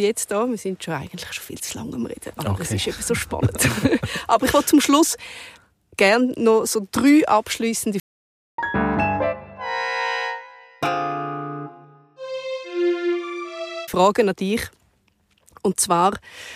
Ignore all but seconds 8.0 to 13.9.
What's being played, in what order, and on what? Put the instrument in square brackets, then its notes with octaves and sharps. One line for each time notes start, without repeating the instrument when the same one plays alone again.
[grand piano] A#5 G#6
D2 G3
G2 D3 E5 G#5 E7
C5 D5 E5
[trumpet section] A#4 C5 F#5 G#5 A#5 B5
[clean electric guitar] D3 G#4 [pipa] C4 F4
[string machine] C5
F4
D6
E5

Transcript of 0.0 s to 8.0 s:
jetzt da. Wir sind schon eigentlich schon viel zu lange am Reden. Aber okay. es ist eben so spannend. aber ich wollte zum Schluss gerne noch so drei abschließende